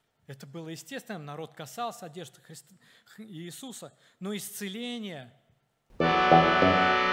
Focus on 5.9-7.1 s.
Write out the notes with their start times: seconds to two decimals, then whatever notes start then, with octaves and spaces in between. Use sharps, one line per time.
6.00 E2 F#3 B3 F#4 A4 D5
6.31 E2
6.62 F#2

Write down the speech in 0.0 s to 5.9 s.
это было естественным, народ касался одежды Христа, Иисуса. Но исцеление